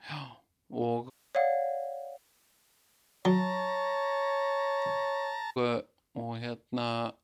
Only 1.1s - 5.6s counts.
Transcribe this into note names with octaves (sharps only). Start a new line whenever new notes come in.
C#5 D5 F5 F#5
F#3 C#5 A5 A#5